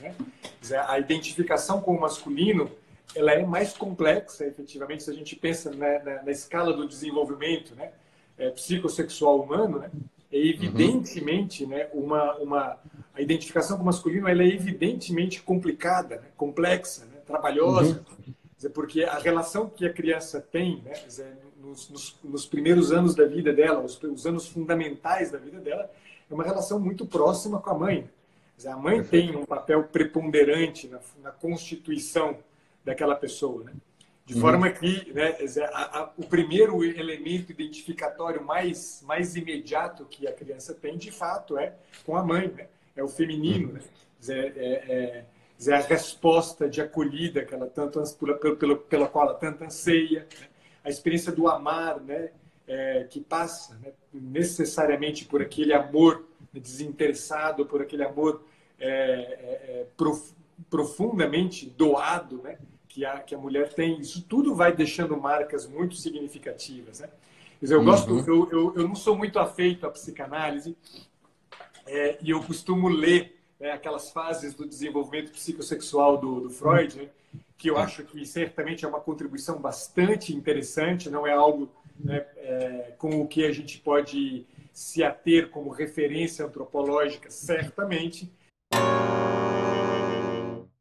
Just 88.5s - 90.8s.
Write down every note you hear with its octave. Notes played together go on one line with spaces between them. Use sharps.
F#2 A#2 G3 C#5